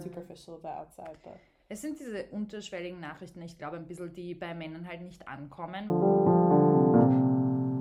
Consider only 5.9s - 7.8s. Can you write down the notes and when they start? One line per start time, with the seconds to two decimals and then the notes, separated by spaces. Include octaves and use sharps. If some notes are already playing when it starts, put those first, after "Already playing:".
Already playing: D3 F3
6.02 G3
6.26 F3
6.51 D3
6.74 C3
6.94 A#2
6.99 C3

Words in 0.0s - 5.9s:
is superficial, the outside, but Es sind diese unterschwelligen Nachrichten, ich glaube, ein bisschen, die bei Männern halt nicht ankommen,